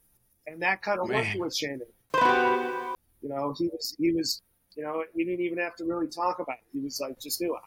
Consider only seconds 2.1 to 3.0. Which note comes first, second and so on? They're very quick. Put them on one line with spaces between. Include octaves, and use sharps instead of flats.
C5 B4 B3 F#4 G4